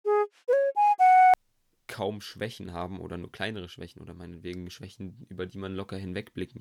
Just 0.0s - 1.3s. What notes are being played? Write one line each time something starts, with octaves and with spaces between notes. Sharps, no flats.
G#4
B4
C#5
G#5
F#5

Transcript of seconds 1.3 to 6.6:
kaum Schwächen haben oder nur kleinere Schwächen oder meinetwegen Schwächen, über die man locker hinwegblicken